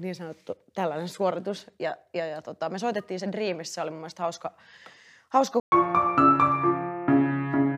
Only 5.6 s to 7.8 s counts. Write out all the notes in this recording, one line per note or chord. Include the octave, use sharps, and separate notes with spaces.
F3 C#6
D6
C#3 E6
D6
F3
C#3
C#3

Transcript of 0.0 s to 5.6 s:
niin sanottu tällainen suoritus. Ja, ja, ja tota, me soitettiin sen Dreamissa, oli mun mielestä hauska, hauska